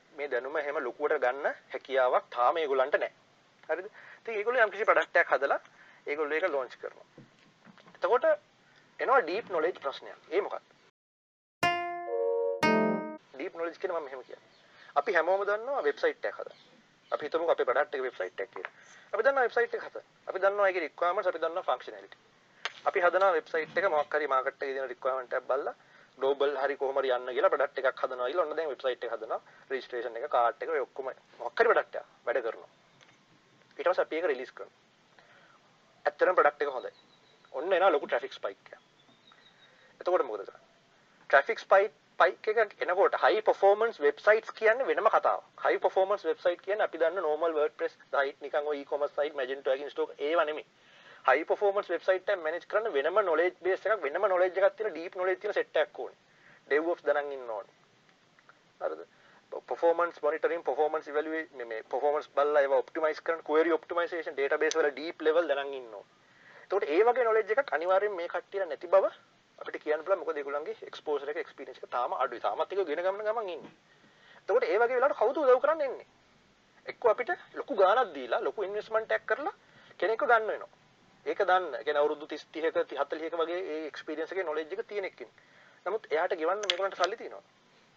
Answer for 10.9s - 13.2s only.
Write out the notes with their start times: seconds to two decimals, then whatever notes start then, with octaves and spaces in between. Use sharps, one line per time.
11.63 F4
12.08 A#4 C#5
12.63 F3 G3 A3 D#4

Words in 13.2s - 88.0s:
ඩීප් නොලෙජ් කියන මම මෙහෙම කියන්නේ. අපි හැමෝම දන්නවා වෙබ්සයිට් එකක් හදන්න. අපි හිතමුකෝ අපේ ප්‍රොඩක්ට් එක වෙබ්සයිට් එකක් කියලා. අපි දන්නවා වෙබ්සයිට් එක හදන්න. අපි දන්නවා ඒකේ රික්වයර්මන්ට්ස් අපි දන්නවා ෆන්ක්ෂනැලිටි. අපි හදනවා වෙබ්සයිට් එක මොකක් හරි මාකට් එකේ දෙන රික්වයර්මන්ට් එකක් බලලා ග්ලෝබල් හරි කොහොම හරි යන්න කියලා ප්‍රොඩක්ට් එකක් හදනවා කියලා ඔන්න දැන් වෙබ්සයිට් එක හදනවා රෙජිස්ට්‍රේෂන් එක කාඩ් එක ඔය ඔක්කොම මොකක් හරි ප්‍රොඩක්ට් එකක් වැඩ කරනවා ඊට පස්සේ අපි ඒක රිලීස් කරනවා ඇත්තටම ප්‍රොඩක්ට් එක හොඳයි ඔන්න එනවා ලොකු ට්‍රැෆික් ස්පයික් එක එතකොට මොකද කරන්නේ ට්‍රැෆික් ස්පයික් ස්පයික් එක එනකොට හයි පර්ෆෝමන්ස් වෙබ්සයිට්ස් කියන්නේ වෙනම කතාවක්. හයි පර්ෆෝමන්ස් වෙබ්සයිට් කියන්නේ අපි දන්න normal WordPress site නිකන් ඔය e-commerce site Magento එකකින් ස්ටෝක් ඒව නෙමෙයි. හයි පර්ෆෝමන්ස් වෙබ්සයිට් එක මැනේජ් කරන්න වෙනම knowledge base එකක් වෙනම knowledge එකක් තියෙන deep knowledge තියෙන set එකක් ඕනේ. DevOps දනන් ඉන්න ඕනේ. හරිද? performance monitoring performance evaluate මේ මේ performance බලලා ඒවා optimize කරන query optimization database වල deep level දනන් ඉන්න ඕනේ. එතකොට ඒ වගේ knowledge එකක් අනිවාර්යෙන් මේ කට්ටියට නැති බව අපිට කියන්න පුළුවන් මොකද ඒගොල්ලන්ගේ එක්ස්පෝසර් එක එක්ස්පීරියන්ස් එක තාම අඩුයි. තාමත් ඒක ගෙන ගමන ගමන් ඉන්නේ. එතකොට ඒ වගේ වෙලාවට කවුද උදව් කරන්න එන්නේ? එක්ක අපිට ලොකු ගාණක් දීලා ලොකු ඉන්වෙස්ට්මන්ට් එකක් කරලා කෙනෙක්ව ගන්න වෙනවා. ඒක දන්න. කියන්නේ අවුරුදු 30 30ක 40ක වගේ ඒ එක්ස්පීරියන්ස් එකේ නොලෙජ් එක තියෙන එක්කින්. නමුත් එයාට ගෙවන්න මේගොල්ලන්ට සල්ලි තියෙනවා.